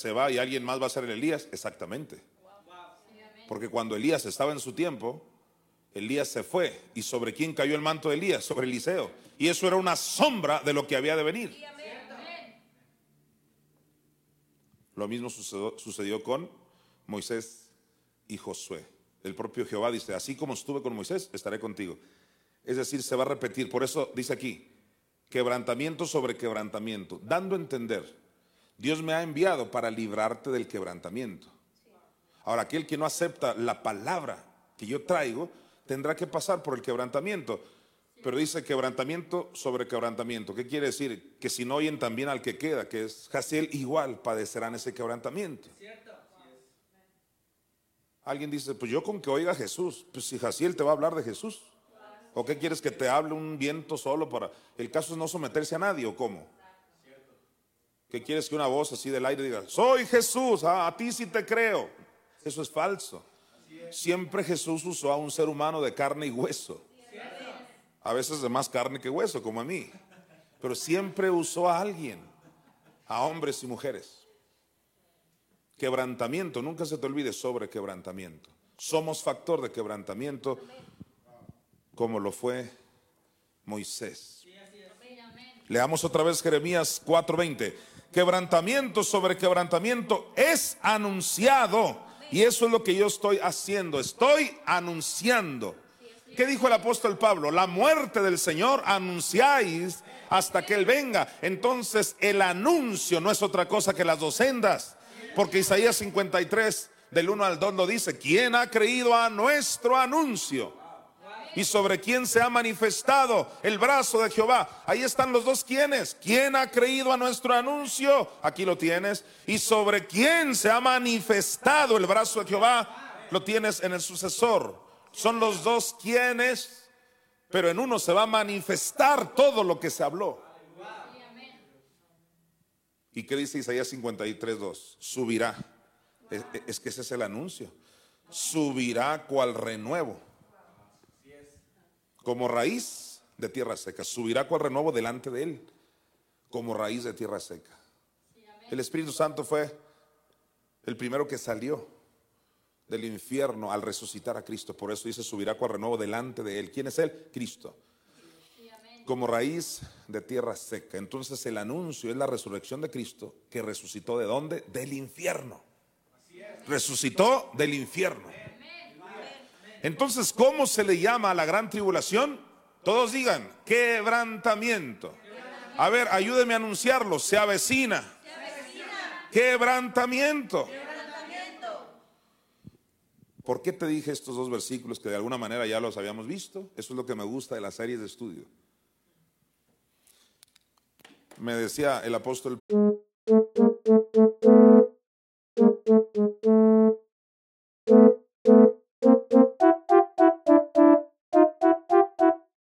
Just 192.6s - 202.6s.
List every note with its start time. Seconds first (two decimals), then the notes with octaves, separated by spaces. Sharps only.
192.72 G#3
193.29 A3
193.58 G#3 A#3
193.87 A3
194.16 A3
194.44 A3 B3
195.59 G#3 A#3
195.88 A3
196.17 G#3
196.45 A3
197.89 A3 B3
198.47 A3 B3
199.04 A#3 C4
199.32 A#3 C4
199.61 E4 F#4
199.90 F4 G4
200.19 E4 F#4
200.48 D4 E4
200.76 D4 E4
201.34 D#4 F4
201.62 E4 F#4
201.91 F4 G4
202.20 E4 F#4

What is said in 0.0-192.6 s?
se va y alguien más va a ser el Elías? Exactamente. Porque cuando Elías estaba en su tiempo, Elías se fue. ¿Y sobre quién cayó el manto de Elías? Sobre Eliseo. Y eso era una sombra de lo que había de venir. Lo mismo sucedió, sucedió con Moisés y Josué. El propio Jehová dice, así como estuve con Moisés, estaré contigo. Es decir, se va a repetir. Por eso dice aquí, quebrantamiento sobre quebrantamiento, dando a entender, Dios me ha enviado para librarte del quebrantamiento. Ahora, aquel que no acepta la palabra que yo traigo, tendrá que pasar por el quebrantamiento. Pero dice quebrantamiento sobre quebrantamiento. ¿Qué quiere decir? Que si no oyen también al que queda, que es Jaciel, igual padecerán ese quebrantamiento. Alguien dice, pues yo con que oiga a Jesús, pues si Jaciel te va a hablar de Jesús. ¿O qué quieres que te hable un viento solo para... El caso es no someterse a nadie o cómo? ¿Qué quieres que una voz así del aire diga, soy Jesús, a ti sí te creo? Eso es falso. Siempre Jesús usó a un ser humano de carne y hueso. A veces de más carne que hueso, como a mí. Pero siempre usó a alguien, a hombres y mujeres. Quebrantamiento, nunca se te olvide sobre quebrantamiento. Somos factor de quebrantamiento como lo fue Moisés. Leamos otra vez Jeremías 4:20. Quebrantamiento sobre quebrantamiento es anunciado. Y eso es lo que yo estoy haciendo. Estoy anunciando. ¿Qué dijo el apóstol Pablo? La muerte del Señor anunciáis hasta que Él venga. Entonces el anuncio no es otra cosa que las dos sendas. Porque Isaías 53 del 1 al 2 lo dice. ¿Quién ha creído a nuestro anuncio? y sobre quién se ha manifestado el brazo de Jehová. Ahí están los dos quienes. ¿Quién ha creído a nuestro anuncio? Aquí lo tienes. Y sobre quién se ha manifestado el brazo de Jehová, lo tienes en el sucesor. Son los dos quienes, pero en uno se va a manifestar todo lo que se habló. ¿Y qué dice Isaías 53, 2? Subirá. Es, que ese es el anuncio. Subirá cual renuevo. Como raíz de tierra seca. Subirá cual renuevo delante de él. Como raíz de tierra seca. El Espíritu Santo fue el primero que salió del infierno al resucitar a Cristo. Por eso dice, subirá cual renuevo delante de él. ¿Quién es él? Cristo como raíz de tierra seca. Entonces el anuncio es la resurrección de Cristo que resucitó de dónde? Del infierno. Resucitó del infierno. Entonces, ¿cómo se le llama a la gran tribulación? Todos digan, quebrantamiento. A ver, ayúdeme a anunciarlo, se avecina. Quebrantamiento. ¿Por qué te dije estos dos versículos que de alguna manera ya los habíamos visto? Eso es lo que me gusta de las series de estudio. Me decía el apóstol